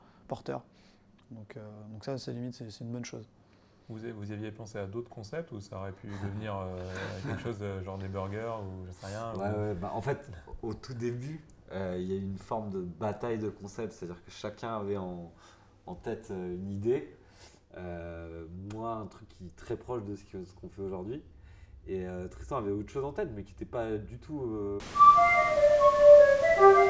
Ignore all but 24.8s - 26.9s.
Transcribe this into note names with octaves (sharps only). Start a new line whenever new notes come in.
D6
F5
D#5
D5
C#6
D5
C#5
E5
G4
F5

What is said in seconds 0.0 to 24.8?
porteur. Donc, donc ça, c'est limite, c'est une bonne chose. Vous, aviez pensé à d'autres concepts ou ça aurait pu devenir euh, quelque chose de genre des burgers ou je sais rien Ouais, ou- ouais, bah, en fait, au tout début, euh, il y a eu une forme de bataille de concepts, c'est-à-dire que chacun avait en, en tête euh, une idée. Euh, moi, un truc qui est très proche de ce qu'on fait aujourd'hui. Et Tristan avait autre chose en tête, mais qui n'était pas du tout